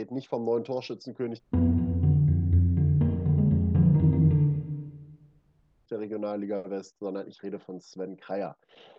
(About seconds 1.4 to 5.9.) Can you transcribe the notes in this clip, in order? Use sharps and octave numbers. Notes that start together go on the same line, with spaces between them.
F2 B3
F2
D3
F2
F2
D3
F2 A#3
D3
G#3
F2
D3 F3
D#3
F2
D#3
D3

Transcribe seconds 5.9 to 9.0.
der Regionalliga West, sondern ich rede von Sven Kreier.